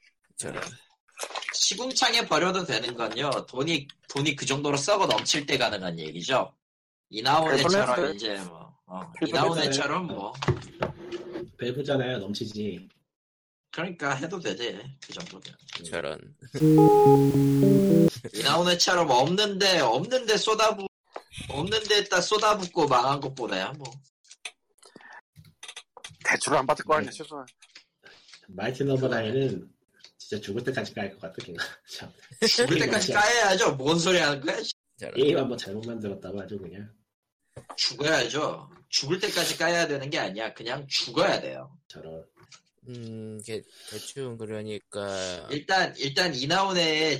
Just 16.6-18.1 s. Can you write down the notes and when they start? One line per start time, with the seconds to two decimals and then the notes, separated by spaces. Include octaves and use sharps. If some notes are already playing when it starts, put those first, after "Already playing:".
Already playing: D#3
16.78 G#4
17.06 C#3
17.34 C#3
17.63 G3
17.90 E3